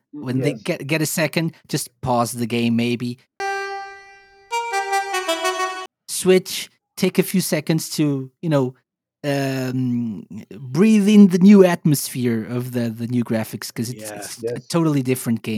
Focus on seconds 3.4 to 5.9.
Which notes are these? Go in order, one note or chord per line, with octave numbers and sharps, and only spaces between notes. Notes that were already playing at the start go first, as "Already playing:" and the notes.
Already playing: G4
A#4
G4
G4
F#4
E4
F#4
F#4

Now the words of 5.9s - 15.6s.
switch, take a few seconds to you know um, breathe in the new atmosphere of the the new graphics because it's, Yeah. it's a Yes. totally different game.